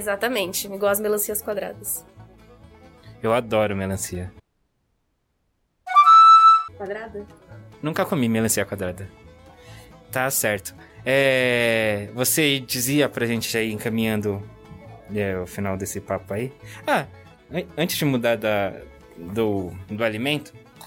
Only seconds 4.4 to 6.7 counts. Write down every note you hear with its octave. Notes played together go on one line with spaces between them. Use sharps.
F#5
D6
E6